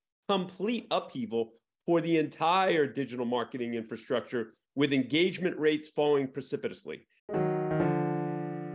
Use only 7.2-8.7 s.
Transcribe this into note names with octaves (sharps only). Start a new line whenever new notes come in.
G#3
D#3 F#3
D#3
D3 F3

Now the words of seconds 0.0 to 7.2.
complete upheaval for the entire digital marketing infrastructure, with engagement rates falling precipitously.